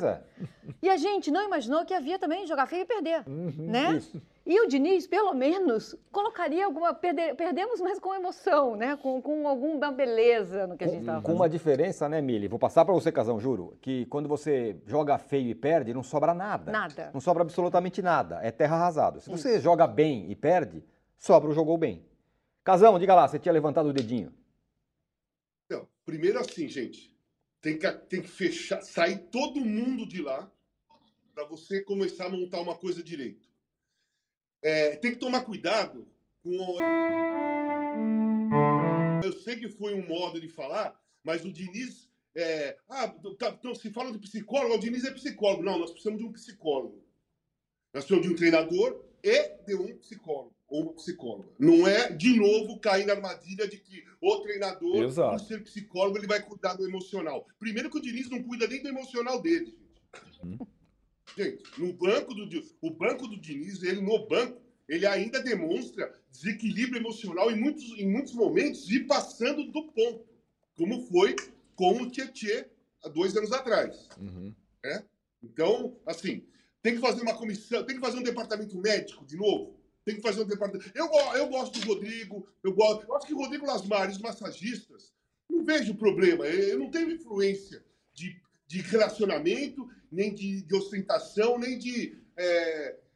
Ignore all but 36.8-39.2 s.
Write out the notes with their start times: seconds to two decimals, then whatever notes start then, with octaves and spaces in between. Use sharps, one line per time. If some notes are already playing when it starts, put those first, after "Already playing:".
Already playing: E4
37.31 D4
37.92 A3
38.51 D3
38.81 E3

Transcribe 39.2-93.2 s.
Eu sei que foi um modo de falar, mas o Diniz. É, ah, tá, então, se fala de psicólogo, o Diniz é psicólogo. Não, nós precisamos de um psicólogo. Nós precisamos de um treinador e de um psicólogo ou uma psicóloga. Não é, de novo, cair na armadilha de que o treinador, Exato. por ser psicólogo, ele vai cuidar do emocional. Primeiro que o Diniz não cuida nem do emocional dele, gente. Gente, no banco do o banco do Diniz, ele no banco, ele ainda demonstra desequilíbrio emocional em muitos, em muitos momentos e passando do ponto, como foi com o Tietê há dois anos atrás. Uhum. Então, assim, tem que fazer uma comissão, tem que fazer um departamento médico de novo. Tem que fazer um departamento. Eu, eu gosto do Rodrigo, eu gosto. Eu acho que o Rodrigo Lasmar, os massagistas, não vejo problema. Eu não tenho influência de, de relacionamento, nem de, de ostentação, nem de, é,